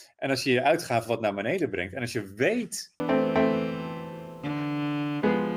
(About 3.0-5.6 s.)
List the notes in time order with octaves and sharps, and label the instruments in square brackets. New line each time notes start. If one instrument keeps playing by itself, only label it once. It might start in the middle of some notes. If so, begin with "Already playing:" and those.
Already playing: [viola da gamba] E3 [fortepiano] B3 D4
[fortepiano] A3 C4
A3 C4
[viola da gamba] D3
[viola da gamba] F3 [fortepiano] G#3 B3